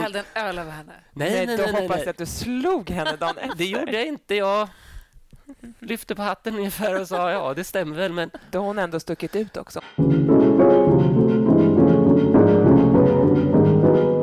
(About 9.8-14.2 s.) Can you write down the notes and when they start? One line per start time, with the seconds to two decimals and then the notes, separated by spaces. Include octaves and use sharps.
9.98 D2 C#3 E3
10.28 B2 G#3 C#4 E4 A4
10.57 G3 C4 F4 G#4 C#5
10.86 D2 C3 F3
11.16 F#3 A3 C4
11.46 G2 E3 G#3 C4 E4
11.75 E2 C#3 F3 A3 C#4
12.05 F#2 D3 F#3 A3
12.34 G#2 F3 A#3 D4
12.64 C#2 C3 F3 A3 C#4
12.94 F#2 C#3 F#3 B3
13.23 F#2 D3 G3 B3
13.53 G#2 D#3 G3 A#3
13.83 F#3 B3 D#4 G#4